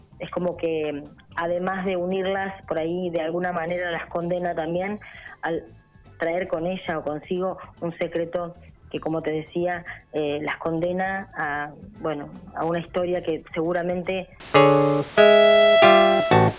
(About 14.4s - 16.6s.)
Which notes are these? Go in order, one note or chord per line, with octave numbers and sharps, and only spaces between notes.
D3 G#4 C#5
G#3 E5
G3 F4 G4
A1 F#4 A5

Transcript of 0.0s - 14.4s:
es como que además de unirlas por ahí de alguna manera las condena también al traer con ella o consigo un secreto que como te decía eh, las condena a bueno a una historia que seguramente